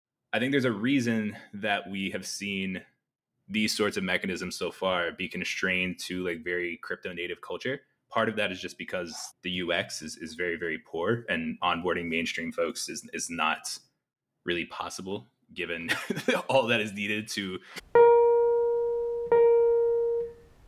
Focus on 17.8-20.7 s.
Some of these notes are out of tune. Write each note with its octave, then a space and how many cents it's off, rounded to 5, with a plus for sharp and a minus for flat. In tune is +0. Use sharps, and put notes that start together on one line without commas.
A#4 +20
A#4 +5